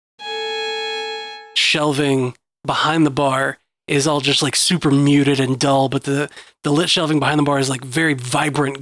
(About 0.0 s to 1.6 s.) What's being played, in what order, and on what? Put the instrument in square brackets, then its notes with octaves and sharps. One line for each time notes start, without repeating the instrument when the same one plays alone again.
[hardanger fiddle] A4 G#5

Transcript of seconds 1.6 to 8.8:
shelving behind the bar is all just like super muted and dull, but the the lit shelving behind the bar is like very vibrant